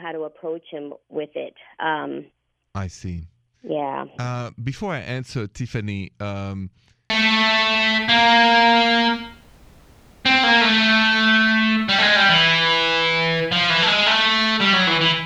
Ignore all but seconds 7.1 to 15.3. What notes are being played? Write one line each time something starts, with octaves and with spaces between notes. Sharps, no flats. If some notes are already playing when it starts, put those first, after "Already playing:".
Already playing: A3
A#3
C4
A#3
A3
G3
A3
G#3
G3
E3
F3
E3
A3
G#3
A3
G3
F#3
E3
E3